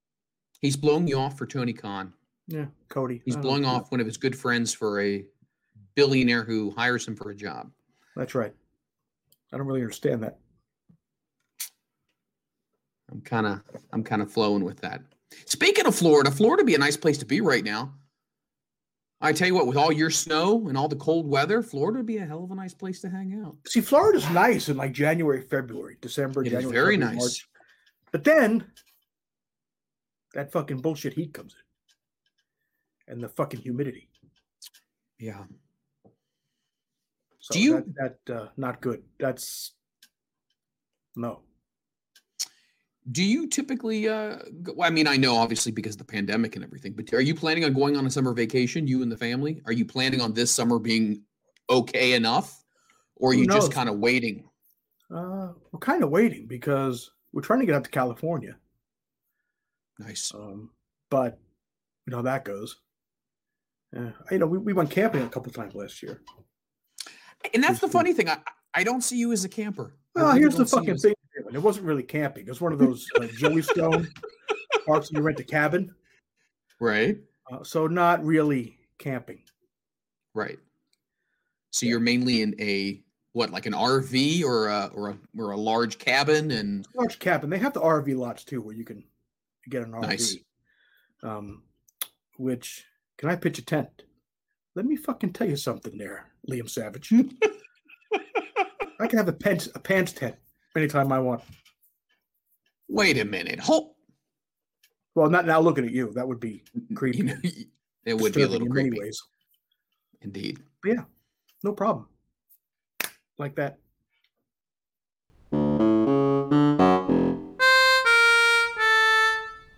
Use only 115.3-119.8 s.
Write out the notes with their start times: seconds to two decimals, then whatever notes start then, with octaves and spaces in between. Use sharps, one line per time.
115.52 D2
115.79 A2
116.06 C#3
116.51 D3
116.79 F#2
117.07 F1
117.60 C5
118.06 A#4
118.79 A4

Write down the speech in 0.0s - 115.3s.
He's blowing you off for Tony Khan. Yeah, Cody. He's blowing know. off one of his good friends for a billionaire who hires him for a job. That's right. I don't really understand that. I'm kind of I'm kind of flowing with that. Speaking of Florida, Florida would be a nice place to be right now. I tell you what, with all your snow and all the cold weather, Florida would be a hell of a nice place to hang out. See, Florida's nice in like January, February, December, It January. very February, nice. March. But then that fucking bullshit heat comes in, and the fucking humidity. Yeah. So Do you- that, that uh, not good? That's no. Do you typically? Uh, go, I mean, I know obviously because of the pandemic and everything, but are you planning on going on a summer vacation? You and the family? Are you planning on this summer being okay enough, or are you just kind of waiting? Uh, we're kind of waiting because we're trying to get out to California. Nice. Um, but you know how that goes. Uh, you know, we, we went camping a couple times last year. And that's the funny thing. I, I don't see you as a camper. Well, really here's the fucking as- thing. It wasn't really camping. It was one of those uh, Joey Stone parks where you rent a cabin. Right. Uh, so not really camping. Right. So you're mainly in a what, like an RV or a or a or a large cabin, and Large cabin. They have the RV lots too, where you can get an RV. Nice. Um, which can I pitch a tent? Let me fucking tell you something there, Liam Savage. I can have a pants a pants tent anytime I want. wait a minute, hold. Well, not now looking at you. That would be creepy. You know, it would be a little in creepy, ways. indeed. Yeah, no problem. Like that.